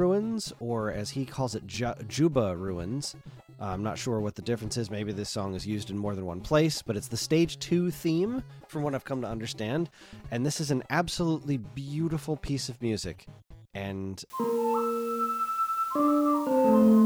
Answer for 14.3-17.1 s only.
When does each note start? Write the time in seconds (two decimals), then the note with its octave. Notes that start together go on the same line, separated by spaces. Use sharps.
14.33 C6
14.39 A#3 A#4 A#5
14.57 A5
14.74 E6
15.91 C6
15.95 D4 D5 D6
16.08 E6
16.21 D6
16.34 A#5
16.46 C4 C5 A5
16.64 A3 A4
16.73 C6
16.81 A3 A4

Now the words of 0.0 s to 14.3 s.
Ruins, or as he calls it, Ju- Juba Ruins. Uh, I'm not sure what the difference is. Maybe this song is used in more than one place, but it's the stage two theme, from what I've come to understand. And this is an absolutely beautiful piece of music and